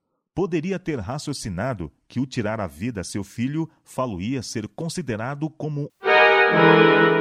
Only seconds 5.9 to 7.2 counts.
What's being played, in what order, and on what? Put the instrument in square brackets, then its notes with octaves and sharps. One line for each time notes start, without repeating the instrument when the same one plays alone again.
[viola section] G4 A#4 B4 D#5 F#5 G#5
D3 E3 G#3 A#4 B4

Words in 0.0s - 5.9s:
Poderia ter raciocinado que o tirar a vida a seu filho faluía ser considerado como